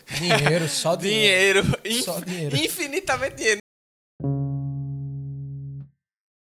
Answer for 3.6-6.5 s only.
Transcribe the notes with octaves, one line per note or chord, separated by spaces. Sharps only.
D2 C#3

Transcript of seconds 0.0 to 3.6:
Dinheiro, só dinheiro. Dinheiro. Só dinheiro. Infinitamente dinheiro.